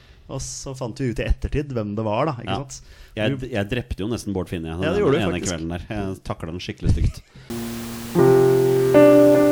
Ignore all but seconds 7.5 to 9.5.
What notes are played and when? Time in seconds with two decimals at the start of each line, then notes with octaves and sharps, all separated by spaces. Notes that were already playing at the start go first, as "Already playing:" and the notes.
Already playing: A#2
8.15 C3 F3
8.94 D4
9.35 D4